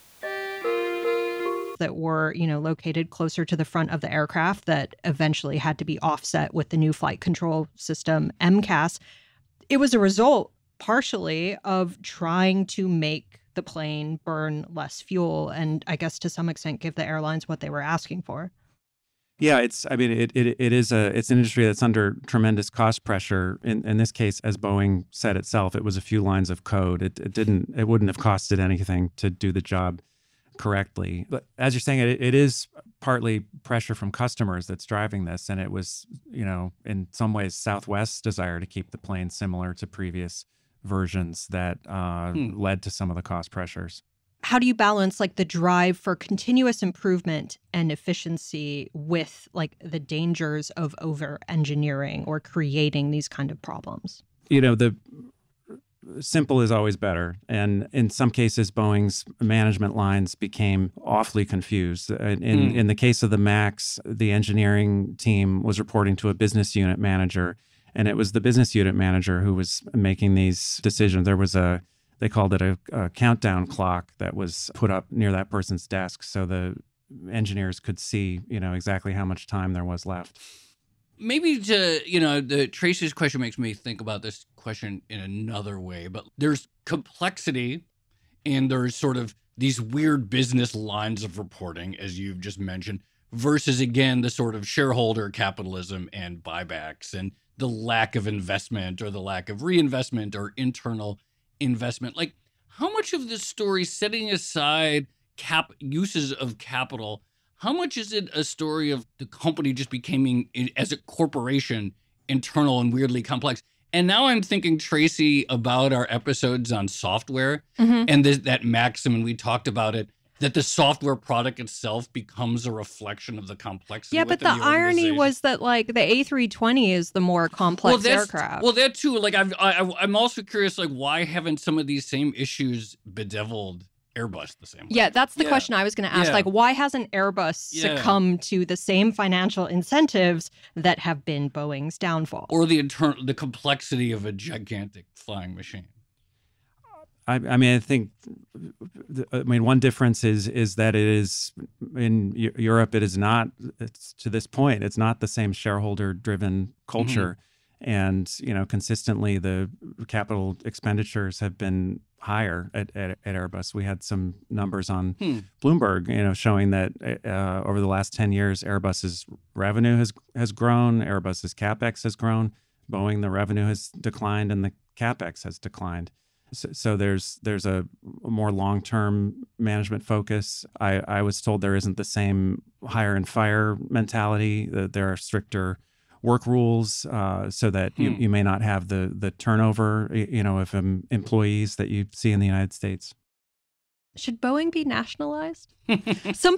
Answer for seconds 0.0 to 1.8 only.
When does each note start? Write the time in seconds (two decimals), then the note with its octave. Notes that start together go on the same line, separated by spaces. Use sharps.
0.23 G4 D#5
0.64 F4 A#4
1.05 F4 A#4
1.45 G4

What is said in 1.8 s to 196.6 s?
that were, you know, located closer to the front of the aircraft that eventually had to be offset with the new flight control system, MCAS, it was a result partially of trying to make the plane burn less fuel and I guess to some extent give the airlines what they were asking for. Yeah, it's. I mean, it, it it is a it's an industry that's under tremendous cost pressure. In in this case, as Boeing said itself, it was a few lines of code. It, it didn't. It wouldn't have costed anything to do the job correctly. But as you're saying, it, it is partly pressure from customers that's driving this, and it was you know in some ways Southwest's desire to keep the plane similar to previous versions that uh, Hmm. led to some of the cost pressures. How do you balance like the drive for continuous improvement and efficiency with like the dangers of over engineering or creating these kind of problems? You know the simple is always better. And in some cases boeing's management lines became awfully confused. Uh, in Hmm. in the case of the max the engineering team was reporting to a business unit manager and it was the business unit manager who was making these decisions. There was a they called it a, a countdown clock that was put up near that person's desk so the engineers could see you know exactly how much time there was left. Maybe to you know the tracy's question makes me think about this question in another way but there's complexity and there's sort of these weird business lines of reporting as you've just mentioned versus again the sort of shareholder capitalism and buybacks and the lack of investment or the lack of reinvestment or internal investment. Like how much of this story setting aside cap uses of capital how much is it a story of the company just becoming as a corporation internal and weirdly complex? And now i'm thinking tracy about our episodes on software mm-hmm. and this, that maxim and we talked about it that the software product itself becomes a reflection of the complexity yeah but the within irony was that like the a320 is the more complex that's- aircraft Well, that too. Like I've, I, I- I'm also curious, like why haven't some of these same issues bedeviled Airbus the same way? Yeah, that's the Yeah. question I was going to ask. Yeah. Like, why hasn't Airbus Yeah. succumbed to the same financial incentives that have been Boeing's downfall? or the internal, the complexity of a gigantic flying machine. I, I mean, I think. I mean, one difference is is that it is in Eu- Europe. It is not. It's to this point. It's not the same shareholder driven culture, and you know, consistently the capital expenditures have been higher at, at, at Airbus. We had some numbers on Hmm. Bloomberg, you know, showing that uh, over the last ten years, Airbus's revenue has has grown, Airbus's capex has grown. Boeing, the revenue has declined, and the capex has declined. So, so there's there's a more long term management focus. I, I was told there isn't the same hire and fire mentality. That there are stricter work rules, uh, so that you, Hmm. you may not have the the turnover, you know, of um, employees that you see in the United States. Should Boeing be nationalized? Some